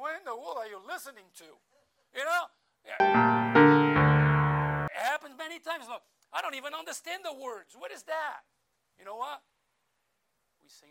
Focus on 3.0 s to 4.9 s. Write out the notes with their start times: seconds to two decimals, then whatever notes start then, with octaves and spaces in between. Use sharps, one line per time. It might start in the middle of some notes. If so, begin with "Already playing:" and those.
Already playing: G3 G5 A5
3.14 A#2
3.55 D3 A#4
3.96 D2